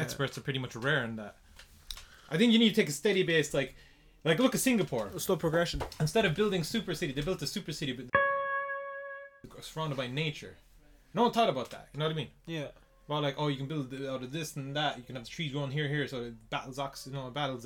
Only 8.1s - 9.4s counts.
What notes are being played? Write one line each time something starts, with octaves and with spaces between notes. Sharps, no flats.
C#5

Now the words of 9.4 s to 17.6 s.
surrounded by nature. No one thought about that. You know what I mean? Yeah. Well, like, oh, you can build out of this and that. You can have the trees growing here, here, so it battles ox, you know, battles